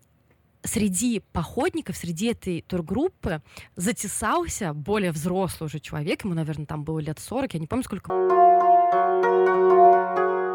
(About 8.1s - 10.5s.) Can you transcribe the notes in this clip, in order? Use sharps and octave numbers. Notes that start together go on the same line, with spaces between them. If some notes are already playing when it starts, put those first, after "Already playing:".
Already playing: F#3 A#4
F4
F4
F#3
F#3 A#4
F#4
F#3
F4
F#3
F#4
F#3 G#4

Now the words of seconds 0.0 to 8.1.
среди походников, среди этой тургруппы затесался более взрослый уже человек, ему, наверное, там было лет 40, я не помню, сколько